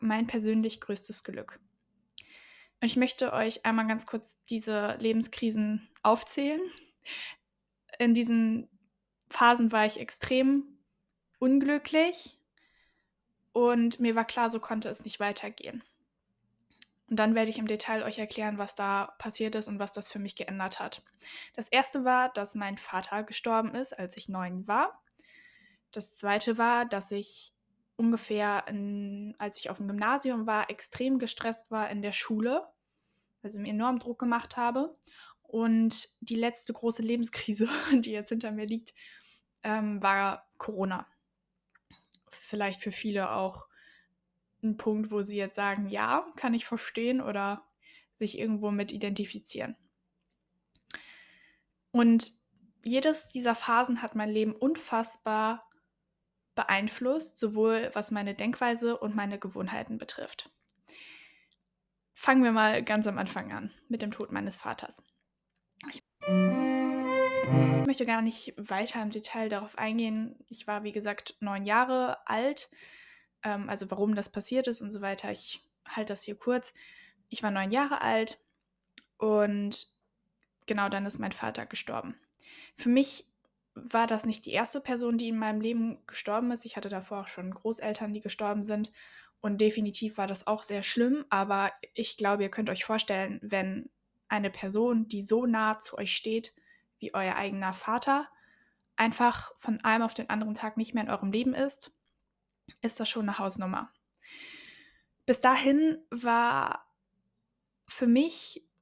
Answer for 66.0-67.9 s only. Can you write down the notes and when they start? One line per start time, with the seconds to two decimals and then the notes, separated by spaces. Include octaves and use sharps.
66.22 F#3 D5
66.51 C4 D#4
67.04 C5
67.47 C3 D#3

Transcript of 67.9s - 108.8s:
möchte gar nicht weiter im Detail darauf eingehen. Ich war, wie gesagt, neun Jahre alt, ähm, also warum das passiert ist und so weiter. Ich halte das hier kurz. Ich war neun Jahre alt und genau dann ist mein Vater gestorben. Für mich war das nicht die erste Person, die in meinem Leben gestorben ist. Ich hatte davor auch schon Großeltern, die gestorben sind. Und definitiv war das auch sehr schlimm. Aber ich glaube, ihr könnt euch vorstellen, wenn eine Person, die so nah zu euch steht wie euer eigener Vater, einfach von einem auf den anderen Tag nicht mehr in eurem Leben ist, ist das schon eine Hausnummer. Bis dahin war für mich